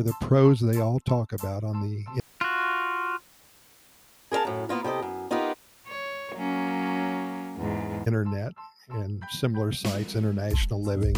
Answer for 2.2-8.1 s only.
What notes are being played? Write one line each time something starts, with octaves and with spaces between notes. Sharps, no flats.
F4 F#4
G#4 A#4 B4 F5 A5
F#2 A2
A#3 B3 F4 A#4
C3 G4 A4 D#5
F#2
B3 D#4 F4 G4 A#4 B4
C#5
F#3 A#3 C#4
E2 G#2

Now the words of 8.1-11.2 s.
internet and similar sites, International Living,